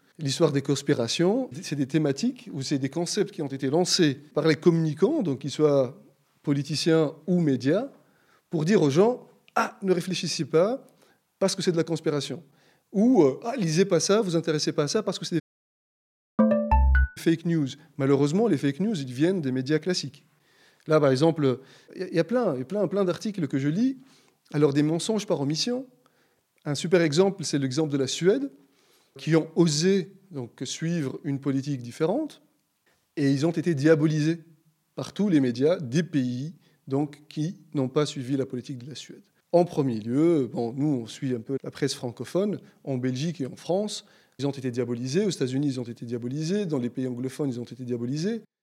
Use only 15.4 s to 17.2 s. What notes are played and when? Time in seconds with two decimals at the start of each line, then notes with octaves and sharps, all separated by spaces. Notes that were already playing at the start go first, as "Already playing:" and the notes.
16.39 A3 C5
16.51 D5
16.71 C2 A5
16.95 F#6